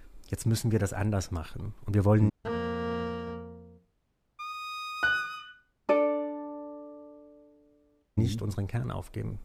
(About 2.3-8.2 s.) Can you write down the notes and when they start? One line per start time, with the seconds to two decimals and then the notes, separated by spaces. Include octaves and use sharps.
2.45 F2 A#3
4.40 D#6
5.03 F#6
5.89 D4 A4 D5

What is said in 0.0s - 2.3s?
Jetzt müssen wir das anders machen und wir wollen mhm.